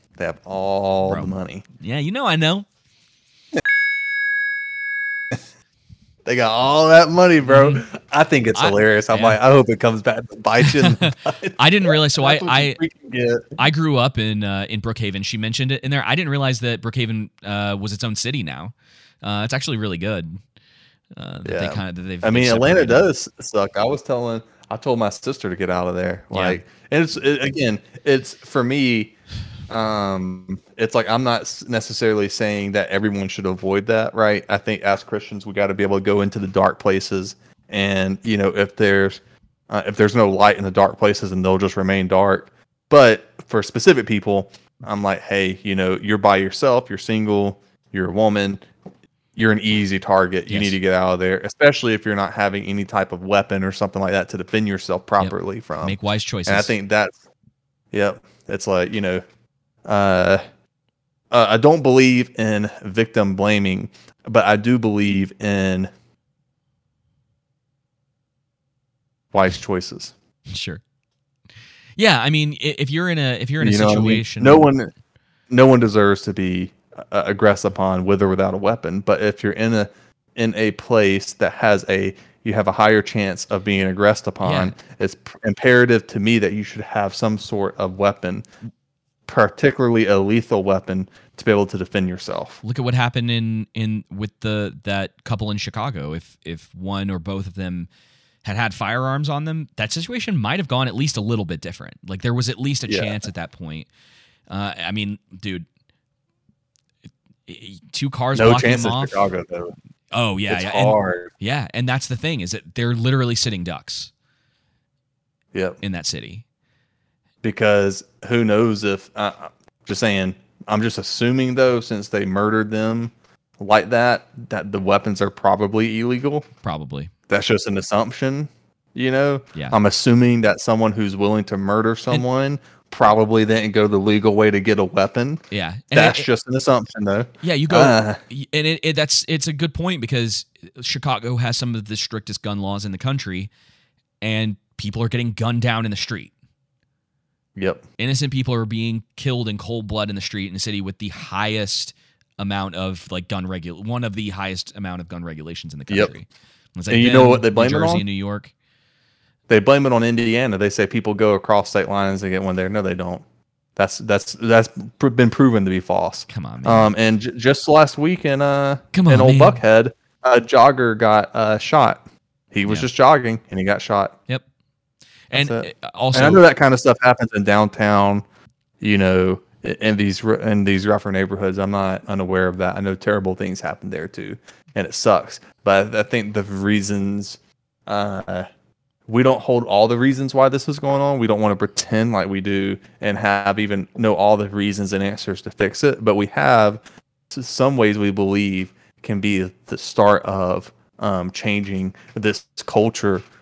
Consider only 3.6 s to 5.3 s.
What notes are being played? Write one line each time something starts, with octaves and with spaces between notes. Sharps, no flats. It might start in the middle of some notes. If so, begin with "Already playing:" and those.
G#6 C#7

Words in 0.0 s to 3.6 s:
they have all Bro. the money. Yeah, you know, I know.